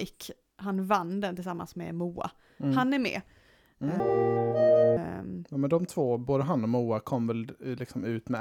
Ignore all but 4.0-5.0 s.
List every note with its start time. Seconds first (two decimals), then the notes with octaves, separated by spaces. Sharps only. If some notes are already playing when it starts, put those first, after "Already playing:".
Already playing: A#2 G4
4.54 A#2 D#5
4.72 D#5